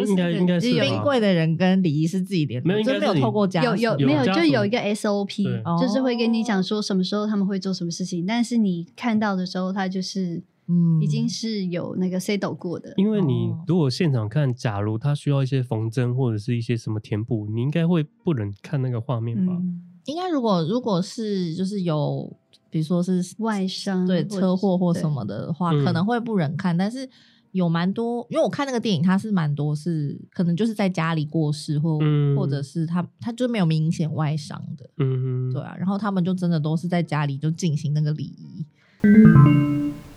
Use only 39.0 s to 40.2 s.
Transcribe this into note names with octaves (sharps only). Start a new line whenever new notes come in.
G#3
A3
E3
C#3
D4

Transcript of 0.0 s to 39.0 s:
应该应该是冰柜的人跟礼仪是自己联络，没有没有透过家有有没有就有一个 SOP，就是会跟你讲说什么时候他们会做什么事情，但是你看到的时候，他就是嗯已经是有那个 set 过的。因为你如果现场看，假如他需要一些缝针或者是一些什么填补，你应该会不能看那个画面吧？应该如果如果是就是有，比如说是外伤，对车祸或什么的话，可能会不忍看。但是有蛮多，因为我看那个电影，它是蛮多是可能就是在家里过世，或、嗯、或者是他他就没有明显外伤的，嗯，对啊，然后他们就真的都是在家里就进行那个礼仪